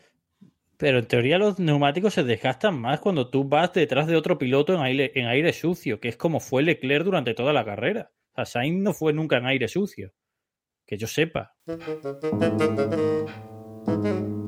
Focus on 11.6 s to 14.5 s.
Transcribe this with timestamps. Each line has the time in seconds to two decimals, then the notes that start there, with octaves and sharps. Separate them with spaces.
11.68 E3
11.87 D#3
12.05 C#3
12.23 D#3
12.32 G#2
12.41 A2 E3
12.60 D#3
12.78 C#3
12.91 E3
12.96 D#3
13.87 G#2 E3
14.04 G#3
14.12 F#3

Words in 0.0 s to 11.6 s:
Pero en teoría los neumáticos se desgastan más cuando tú vas detrás de otro piloto en aire, en aire sucio, que es como fue Leclerc durante toda la carrera. O sea, Sainz no fue nunca en aire sucio. Que yo sepa.